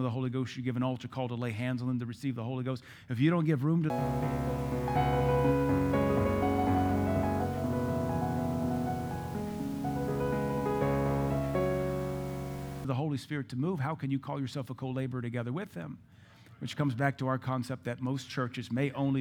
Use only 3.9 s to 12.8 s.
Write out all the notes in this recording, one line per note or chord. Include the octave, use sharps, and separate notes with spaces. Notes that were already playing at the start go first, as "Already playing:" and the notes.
Already playing: B2 B3 C#5 E5 G#5
C#2
C#2
B3
B2
G#5
C#2 F#5
B4
C#2
B4
C#3 B4
F#2
G#3 C#5
G#4
F#1
C#5
C#3 F#5
F#5
F#2
F#5
G#3 F#5
E5
F#1
G#5
B3 F#5
E5
B2
B4
E2 E5
E2 G#5
F#5
B3 E5
E5
B2
F#5
E2 F#5
E2 G#5
G#3
C#3
C#2 F#5
B4
C#2 G#4
B4
G#3
B4
C#3
G#4
C#2 C#5
C#2
C#4 E5
F#3 C#5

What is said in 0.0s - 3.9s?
the Holy Ghost, you give an altar call to lay hands on them to receive the Holy Ghost. If you don't give room to